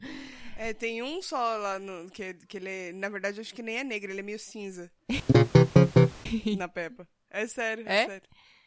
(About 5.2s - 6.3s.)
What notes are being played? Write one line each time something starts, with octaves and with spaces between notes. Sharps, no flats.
C3
A#2 C#3
C3 E3
C#3 F3
C3 E3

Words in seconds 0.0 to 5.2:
É, tem um só lá no, que, que ele é, na verdade, acho que nem é negro, ele é meio cinza